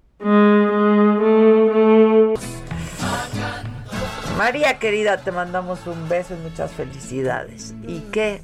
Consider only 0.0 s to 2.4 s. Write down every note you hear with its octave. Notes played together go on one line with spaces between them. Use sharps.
G#3
G#3
A3
A3